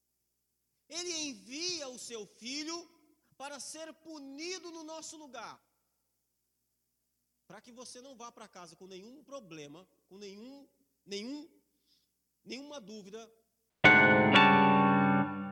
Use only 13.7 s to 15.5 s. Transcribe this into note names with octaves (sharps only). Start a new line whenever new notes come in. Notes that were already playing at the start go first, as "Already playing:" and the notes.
D2 G#2 C3 C4 D4 F#5
G2 C#3 G3 F#4 G#4 A5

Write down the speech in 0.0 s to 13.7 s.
Ele envia o seu filho para ser punido no nosso lugar. Para que você não vá para casa com nenhum problema, com nenhum, nenhum, nenhuma dúvida.